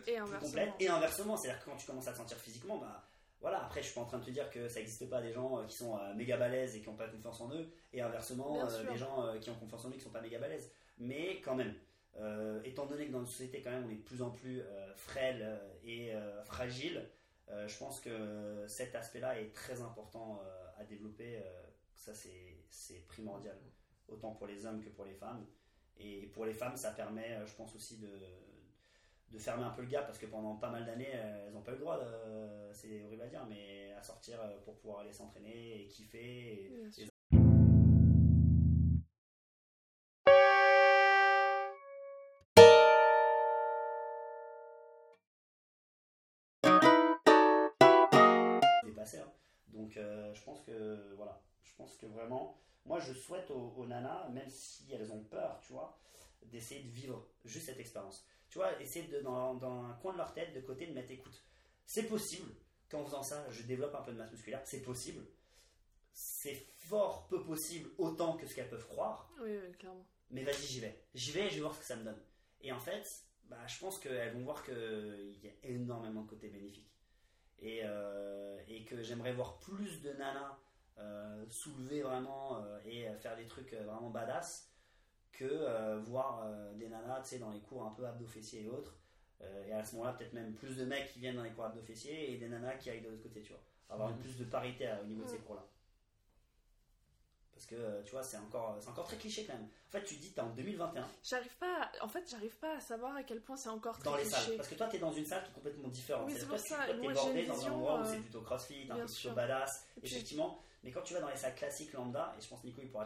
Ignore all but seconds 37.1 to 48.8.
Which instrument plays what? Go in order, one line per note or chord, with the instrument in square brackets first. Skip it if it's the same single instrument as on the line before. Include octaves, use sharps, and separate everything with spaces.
[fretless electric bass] E2 A2 C3 A3
[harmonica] G4 [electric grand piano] C#5
[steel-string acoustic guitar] A#4 D5 D#5 A5
[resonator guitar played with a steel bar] F#3 D#4 C#5
D#4 E4 B4
D#4 F#4 A4 C#5 D5
E4 F#4 G4 B4 E5
F#3 A#3 F#4 G#4 A4 D#5
F5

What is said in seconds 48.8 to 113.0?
dépasser. hein. Donc, je pense que, voilà, je pense que vraiment, moi, je souhaite aux, aux nanas, même si elles ont peur, tu vois, d'essayer de vivre juste cette expérience. Tu vois, essayer de, dans, dans un coin de leur tête, de côté, de mettre écoute. C'est possible qu'en faisant ça, je développe un peu de masse musculaire. C'est possible. C'est fort peu possible, autant que ce qu'elles peuvent croire. Oui, oui, clairement. Mais vas-y, j'y vais. J'y vais et je vais voir ce que ça me donne. Et en fait, bah, je pense qu'elles vont voir qu'il y a énormément de côtés bénéfiques. Et, euh, et que j'aimerais voir plus de nanas euh, soulever vraiment euh, et faire des trucs vraiment badass que euh, voir euh, des nanas tu sais, dans les cours un peu abdos fessiers et autres. Euh, et à ce moment-là, peut-être même plus de mecs qui viennent dans les cours abdos fessiers et des nanas qui aillent de l'autre côté, tu vois. Avoir une plus de parité euh, au niveau de ces Mhm. cours-là. Parce que, euh, tu vois, c'est encore, c'est encore très cliché quand même. En fait, tu dis, t'es en 2021 J'arrive pas, à- en fait, j'arrive pas à savoir à quel point c'est encore très dans les cliché. salles. Parce que toi, t'es dans une salle qui est complètement différente. C'est pour ça. tu- toi, Moi, bordé dans un endroit où c'est plutôt crossfit, un peu plutôt badass, Et puis- effectivement. Mais quand tu vas dans les salles classiques lambda, et je pense Nico il pourra